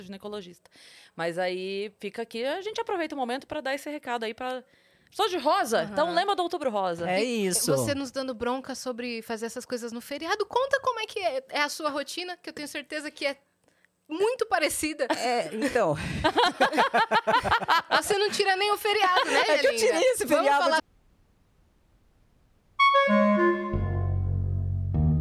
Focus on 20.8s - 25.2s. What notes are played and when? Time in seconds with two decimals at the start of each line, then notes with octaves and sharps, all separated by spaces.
22.80 C#6
22.94 C#5
23.08 G#3
23.38 F4
23.73 F#1
24.94 D#2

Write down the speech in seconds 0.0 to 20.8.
ginecologista. Mas aí fica aqui, a gente aproveita o momento pra dar esse recado aí pra. Sou de rosa, então lembra do outubro rosa. É isso. Você nos dando bronca sobre fazer essas coisas no feriado, conta como é que é, é a sua rotina, que eu tenho certeza que é muito parecida. É, então, Você não tira nem o feriado, né, é que eu tirei esse Vamos feriado falar